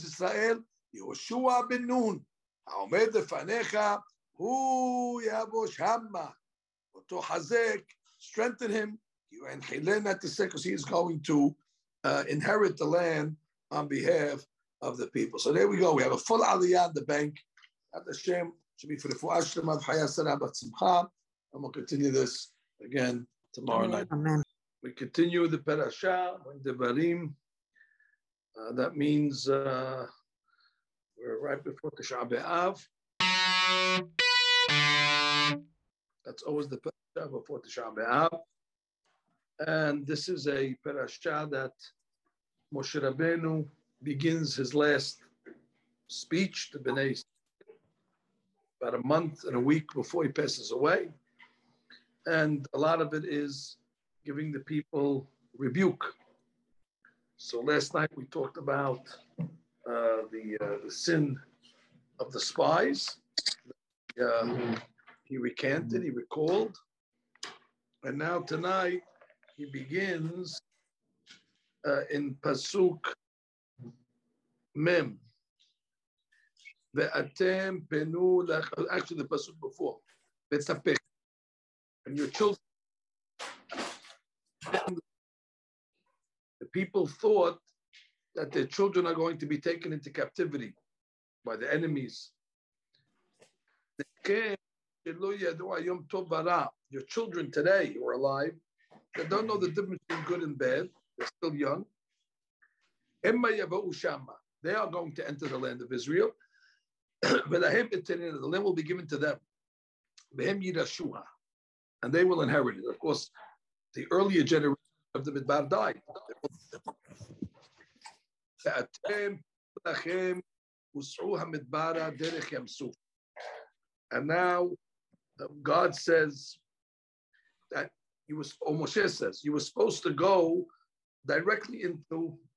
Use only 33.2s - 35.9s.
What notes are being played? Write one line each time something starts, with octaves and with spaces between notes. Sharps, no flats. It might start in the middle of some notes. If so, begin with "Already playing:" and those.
F#3
B4
D3